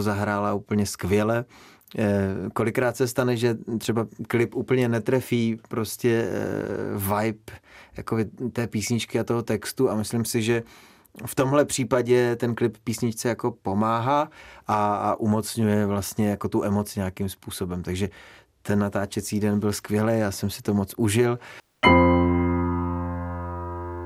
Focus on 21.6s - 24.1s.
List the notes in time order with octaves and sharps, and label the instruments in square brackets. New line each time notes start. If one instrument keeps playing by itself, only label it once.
[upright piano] F2 C4 B5 C7 F#7